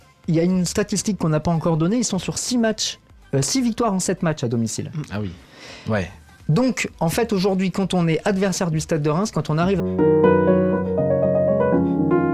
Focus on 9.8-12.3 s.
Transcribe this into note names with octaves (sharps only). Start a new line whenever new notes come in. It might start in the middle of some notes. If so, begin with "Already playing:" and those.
Already playing: F#2
D#3 A#4
F#2 B4
F#3 C#5
F#2 B4
A#4
C#3 D#5
C#5
F#2 D#5
D#5
G#3 C#5
B4
F2 C#4
D#3
F4